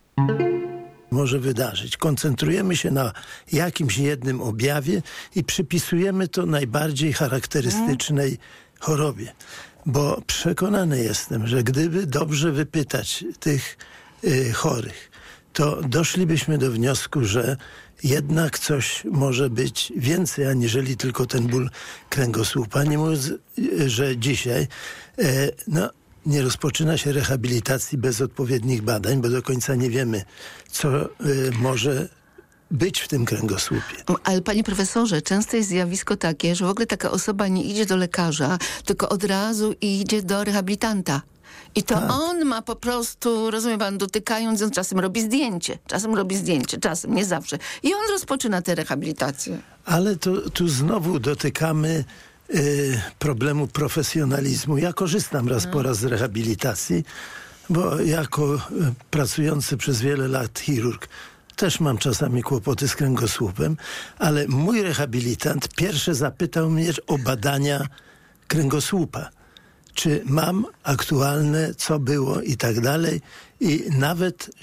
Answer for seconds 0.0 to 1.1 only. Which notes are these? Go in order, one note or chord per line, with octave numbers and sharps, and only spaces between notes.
C#3
A3
F4